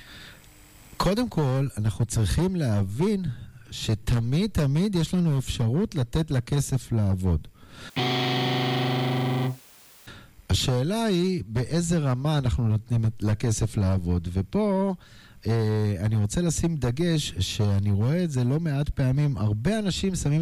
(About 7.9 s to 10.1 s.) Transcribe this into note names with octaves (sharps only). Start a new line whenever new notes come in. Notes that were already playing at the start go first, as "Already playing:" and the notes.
C3 F#4